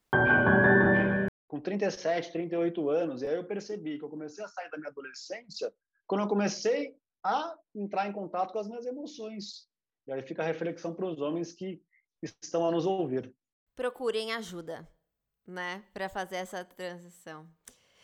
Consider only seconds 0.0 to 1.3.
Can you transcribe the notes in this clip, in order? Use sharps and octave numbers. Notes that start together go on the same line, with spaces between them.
B2 G6
F#6
G3 G#6
A6
E3 A6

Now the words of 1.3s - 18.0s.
com 37, 38 anos. E aí eu percebi que eu comecei a sair da minha adolescência quando eu comecei a entrar em contato com as minhas emoções. E aí fica a reflexão para os homens que estão a nos ouvir. Procurem ajuda, né, para fazer essa transição.